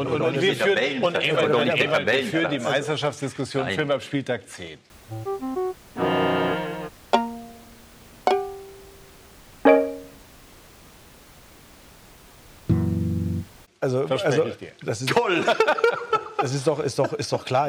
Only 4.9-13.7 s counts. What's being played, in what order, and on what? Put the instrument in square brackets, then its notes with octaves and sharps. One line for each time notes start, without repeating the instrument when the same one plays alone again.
[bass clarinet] A2
G4
C4
F#4
[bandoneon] F#2 B2 B3 [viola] D#3 F3
[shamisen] A#3 A#5
G4 F#5
[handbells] C#4 A#4 C#5 D#5 D7
[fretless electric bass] F#2 A#2 E3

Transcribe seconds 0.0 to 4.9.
Und, und, und wir führen, und, wir führen die Meisterschaftsdiskussion führen wir ab Spieltag 10.